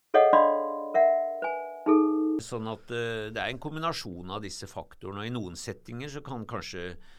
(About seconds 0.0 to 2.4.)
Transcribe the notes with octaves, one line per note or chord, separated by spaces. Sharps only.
G#4 A4 C#5 D#5 F5 F#5
D4 D5 D#5 F5 B5 C6
A#4 E5 F#5
B4 G#5
D#4 G#4 A4